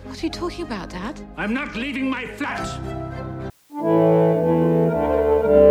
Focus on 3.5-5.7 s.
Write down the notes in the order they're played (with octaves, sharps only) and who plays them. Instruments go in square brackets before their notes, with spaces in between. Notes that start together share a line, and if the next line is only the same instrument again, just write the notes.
[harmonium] D4
A2 E3 A3 E4
E2 E3 A3 D4
E4
F4
D2 D3 A3 A#4
A#4
C5
A#4
A4
D2 D3 G3 A#4
C4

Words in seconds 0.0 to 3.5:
What are you talking about, Dad? I'm not leaving my flat!